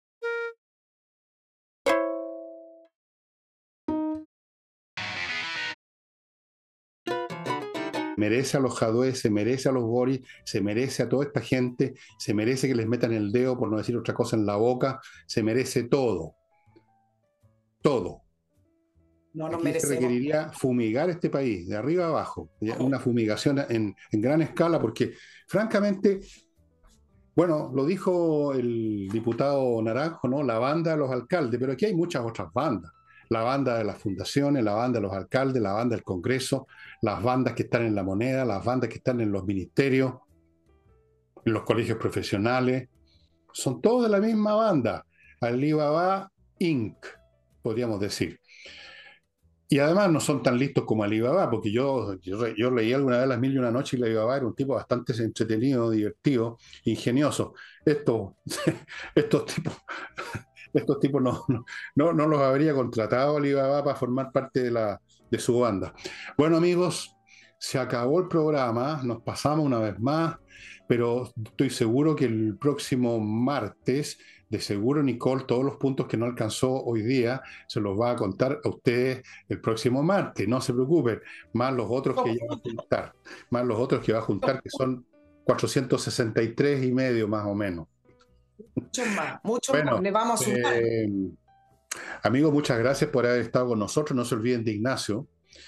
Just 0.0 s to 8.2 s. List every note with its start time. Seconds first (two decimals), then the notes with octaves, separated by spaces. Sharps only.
0.22 A#4
1.86 E4 C5 C#5
3.88 D#4
4.98 G#2 F#3
5.16 F2
5.29 B3 G#4
5.42 E3
5.56 B3 D#4
7.07 F4 B4
7.30 E3 F3
7.46 D3 F#4 A#4 D5 F#5 B5
7.62 G#4
7.74 D3 G3 D#4 E4
7.94 D#4 F4 F#4 D#5 G#5 A5